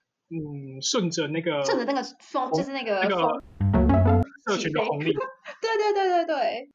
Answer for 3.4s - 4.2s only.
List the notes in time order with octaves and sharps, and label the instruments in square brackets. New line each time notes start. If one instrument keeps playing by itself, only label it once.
[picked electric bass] G2
[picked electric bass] C#2 [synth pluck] F#3 A3 A#3
[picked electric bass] F#2 [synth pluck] C#4 E5
[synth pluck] B3 A4 F5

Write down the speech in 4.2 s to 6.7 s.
社群的红利。对对对对对。